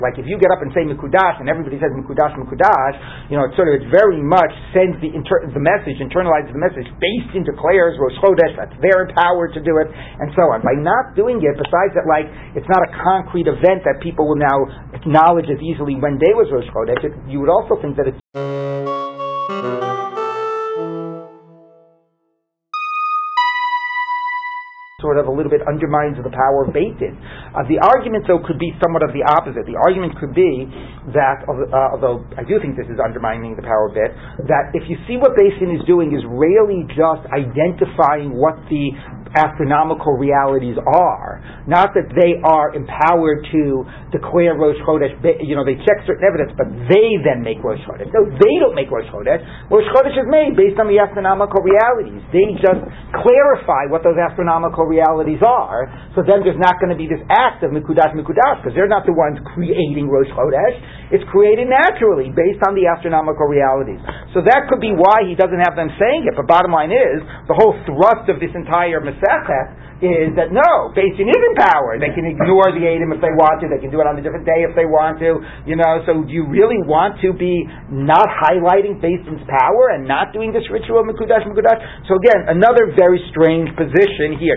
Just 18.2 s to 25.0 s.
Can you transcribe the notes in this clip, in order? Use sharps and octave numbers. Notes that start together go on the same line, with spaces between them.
C#3
C#5
C#5
G3
B2
G4
A4
E3
D#6
B5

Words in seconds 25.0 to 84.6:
sort of a little bit undermines the power of Beit. Uh, the argument, though, could be somewhat of the opposite. The argument could be that, uh, although I do think this is undermining the power a bit, that if you see what Beis Din is doing is really just identifying what the astronomical realities are. Not that they are empowered to declare Rosh Chodesh, you know, they check certain evidence, but they then make Rosh Chodesh. No, they don't make Rosh Chodesh. Rosh Chodesh is made based on the astronomical realities. They just clarify what those astronomical realities are, so then there's not going to be this act of Mikudash Mikudash, because they're not the ones creating Rosh Chodesh. It's created naturally based on the astronomical realities. So that could be why he doesn't have them saying it, but bottom line is, the whole thrust of this entire Masechet is that no, Din is in power. They can ignore the Adam if they want to. They can do it on a different day if they want to. You know, so do you really want to be not highlighting Beit Din's power and not doing this ritual of Mikudash Mikudash? So again, another very strange position here.